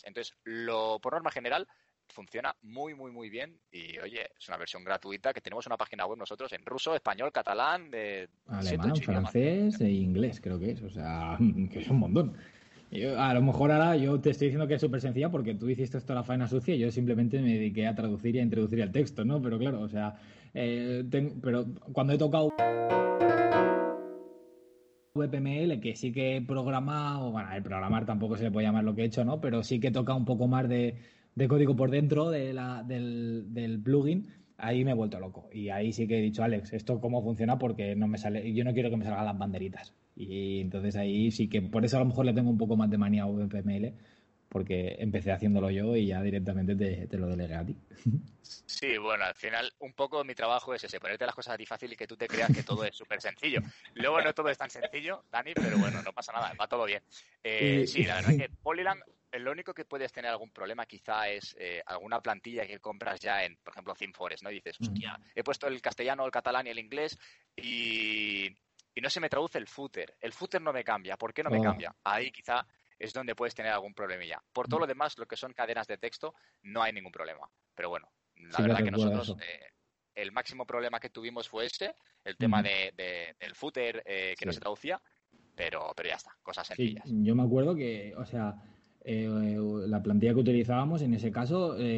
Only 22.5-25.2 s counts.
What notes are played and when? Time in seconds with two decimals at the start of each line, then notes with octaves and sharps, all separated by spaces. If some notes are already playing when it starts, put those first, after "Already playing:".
Already playing: D#4
22.58 A#2 F4
22.90 F#3 B3 D#4
23.20 A#2 F4
23.29 E4
23.37 F4
23.51 F#3 B3 D#4 E4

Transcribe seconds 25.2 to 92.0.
VPML, que sí que he programado, bueno, el programar tampoco se le puede llamar lo que he hecho, ¿no? Pero sí que he tocado un poco más de, código por dentro de la, del, del plugin, ahí me he vuelto loco. Y ahí sí que he dicho, Alex, ¿esto cómo funciona? Porque no me sale, yo no quiero que me salgan las banderitas. Y entonces ahí sí que, por eso a lo mejor le tengo un poco más de manía a VPML porque empecé haciéndolo yo y ya directamente te, lo delegué a ti. Sí, bueno, al final un poco mi trabajo es ese, ponerte las cosas a ti fácil y que tú te creas que todo es súper sencillo. Luego no todo es tan sencillo, Dani, pero bueno, no pasa nada, va todo bien. Eh, sí, la verdad que Polyland, lo único que puedes tener algún problema quizá es eh, alguna plantilla que compras ya en, por ejemplo, ThemeForest, ¿no? Y dices, hostia, he puesto el castellano, el catalán y el inglés y, no se me traduce el footer. El footer no me cambia. ¿Por qué no me oh. cambia? Ahí quizá es donde puedes tener algún problemilla. Por todo mm. lo demás, lo que son cadenas de texto, no hay ningún problema. Pero bueno, la verdad que nosotros eh, el máximo problema que tuvimos fue este, el tema de, del footer eh, que no se traducía, pero, pero ya está, cosas sencillas. yo me acuerdo que, o sea, eh, la plantilla que utilizábamos en ese caso